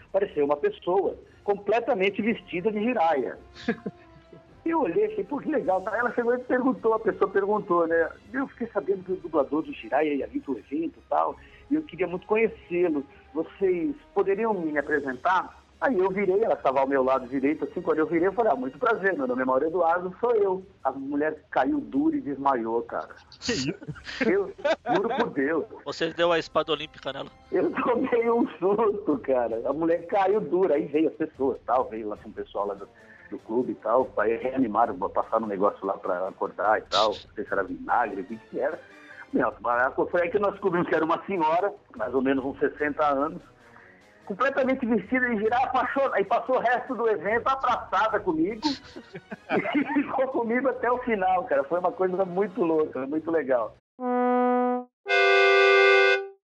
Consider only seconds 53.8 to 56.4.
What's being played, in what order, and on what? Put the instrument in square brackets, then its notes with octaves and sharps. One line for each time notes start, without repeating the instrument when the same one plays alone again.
[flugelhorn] B3
[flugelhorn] G4 [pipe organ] B4 C5 F5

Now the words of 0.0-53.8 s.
apareceu uma pessoa completamente vestida de giraia. Eu olhei falei, pô, que legal. Ela chegou e perguntou, a pessoa perguntou, né? Eu fiquei sabendo que o dublador do Jiraiya ia vir pro evento e tal, e eu queria muito conhecê-lo. Vocês poderiam me apresentar? Aí eu virei, ela estava ao meu lado direito, assim, quando eu virei, eu falei, ah, muito prazer, meu nome é Mauro Eduardo, sou eu. A mulher caiu dura e desmaiou, cara. Que isso? Eu juro por Deus. Você deu a espada olímpica nela. Eu tomei um susto, cara. A mulher caiu dura, aí veio as pessoas, tal, veio lá com o pessoal lá do, do clube e tal, aí reanimaram, passaram um negócio lá pra acordar e tal, não sei se era vinagre, o que que era. Não, foi aí que nós descobrimos que era uma senhora, mais ou menos uns 60 anos, completamente vestida de girafa, passou, aí passou o resto do evento abraçada comigo e ficou comigo até o final, cara. Foi uma coisa muito louca, muito legal.